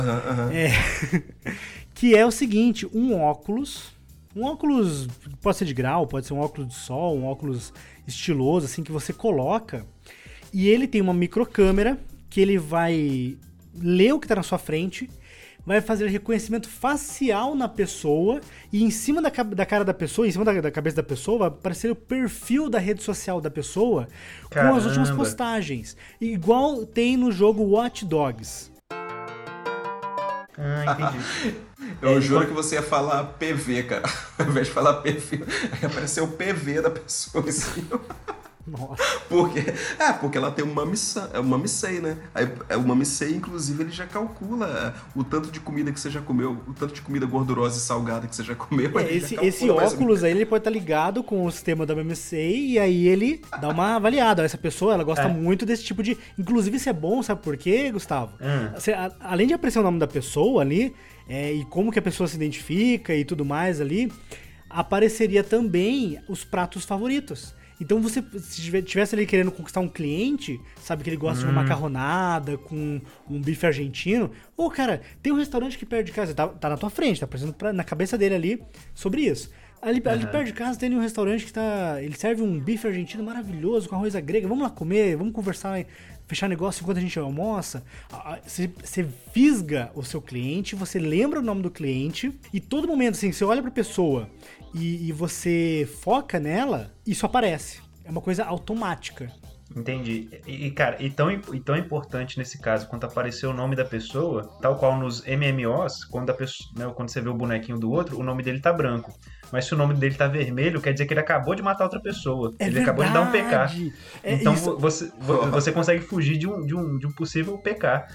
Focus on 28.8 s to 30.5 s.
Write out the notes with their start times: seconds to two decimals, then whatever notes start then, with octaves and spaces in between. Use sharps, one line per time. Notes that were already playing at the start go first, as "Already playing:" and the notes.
28.90 F3 A4
29.09 A#2
29.28 A#3
29.47 F3
29.65 G3 A#4
29.84 G3
30.02 G3
30.18 G3 D5
30.29 C#5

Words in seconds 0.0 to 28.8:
Aham, aham. É, que é o seguinte, um óculos, um óculos pode ser de grau, pode ser um óculos de sol, um óculos estiloso assim que você coloca e ele tem uma microcâmera que ele vai ler o que está na sua frente, vai fazer reconhecimento facial na pessoa e em cima da, da cara da pessoa, em cima da, da cabeça da pessoa, vai aparecer o perfil da rede social da pessoa com as últimas Caramba. postagens, igual tem no jogo Watch Dogs.